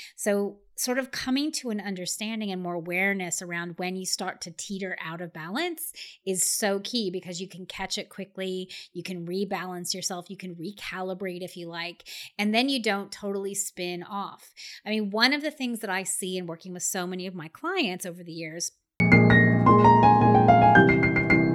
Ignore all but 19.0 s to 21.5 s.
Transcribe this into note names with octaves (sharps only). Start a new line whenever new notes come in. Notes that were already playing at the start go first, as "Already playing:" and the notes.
Already playing: A#2 F3 G#3 C#7
A#2 F3 G#3 C7
A#6
A#2 G#3 C6
A#5
G#5
A#2 G#3 G#5
G5
F5
G#5
C3 E3 G3 G6
C7
C7
C7
C3 E3 G3 C7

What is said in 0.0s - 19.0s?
So, sort of coming to an understanding and more awareness around when you start to teeter out of balance is so key because you can catch it quickly, you can rebalance yourself, you can recalibrate if you like, and then you don't totally spin off. I mean, one of the things that I see in working with so many of my clients over the years